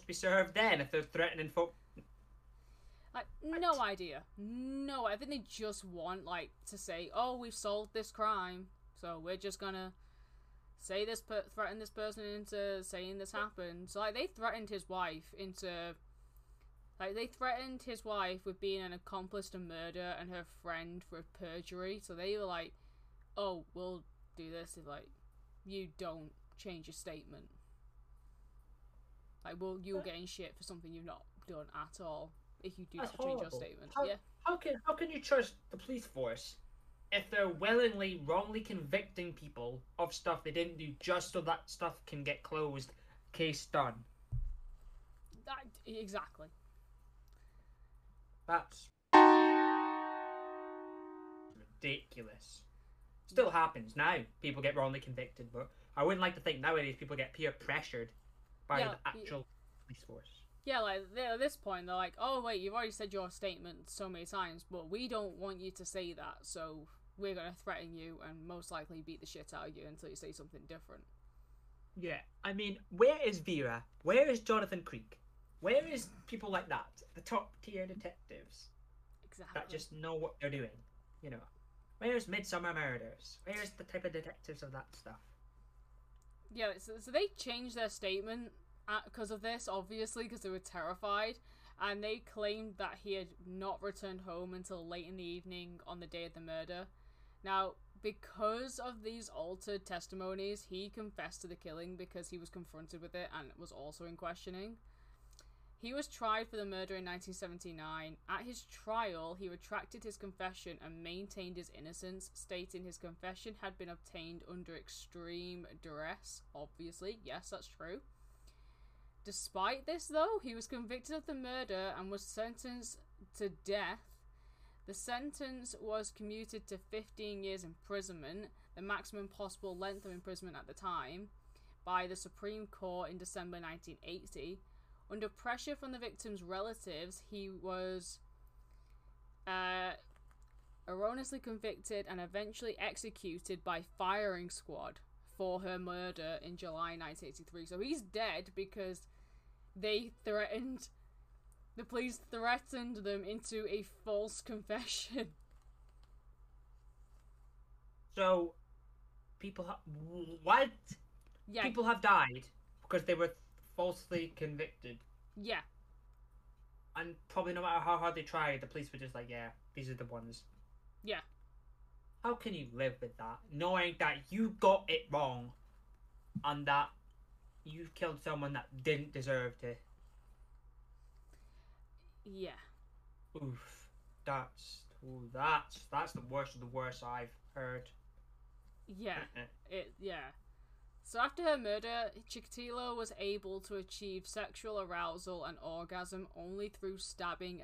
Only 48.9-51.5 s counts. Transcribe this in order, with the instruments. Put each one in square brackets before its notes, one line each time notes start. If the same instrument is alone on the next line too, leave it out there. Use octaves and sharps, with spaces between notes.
[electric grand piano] D#4 F#4 G5 A5 A#5 C6